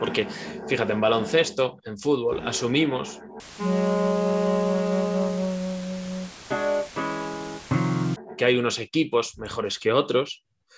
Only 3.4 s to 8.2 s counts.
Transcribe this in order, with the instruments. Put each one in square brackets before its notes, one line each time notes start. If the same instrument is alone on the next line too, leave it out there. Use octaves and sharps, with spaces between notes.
[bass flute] F#3 [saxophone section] G#3
[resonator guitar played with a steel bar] G#3 D4 F#4
E3 G#3 C#4
[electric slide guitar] C3 D#3 F3 [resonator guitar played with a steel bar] F#3